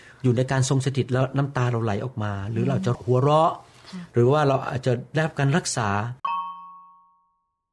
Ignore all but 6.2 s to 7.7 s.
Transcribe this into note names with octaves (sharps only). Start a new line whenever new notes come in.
A#5 C#6